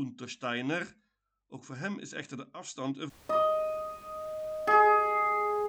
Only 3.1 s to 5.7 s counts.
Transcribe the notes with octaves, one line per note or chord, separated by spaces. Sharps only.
D#5
G#4